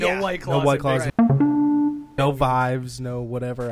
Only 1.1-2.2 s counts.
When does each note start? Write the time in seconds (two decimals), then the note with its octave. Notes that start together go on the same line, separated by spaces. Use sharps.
1.19 A#3
1.29 C#3
1.40 D4